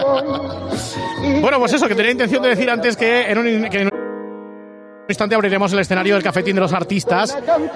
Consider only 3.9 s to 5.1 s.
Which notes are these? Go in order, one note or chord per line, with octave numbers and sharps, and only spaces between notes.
G#3 B3 D#4 A#4